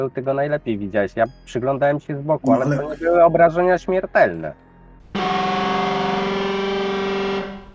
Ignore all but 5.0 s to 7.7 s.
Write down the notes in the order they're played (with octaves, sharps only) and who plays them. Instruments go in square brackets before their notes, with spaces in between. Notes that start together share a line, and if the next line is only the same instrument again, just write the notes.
[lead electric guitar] G3 F#4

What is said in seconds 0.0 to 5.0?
był, ty go najlepiej widziałeś. Ja przyglądałem się z boku, No, ale, ale- to nie były obrażenia śmiertelne.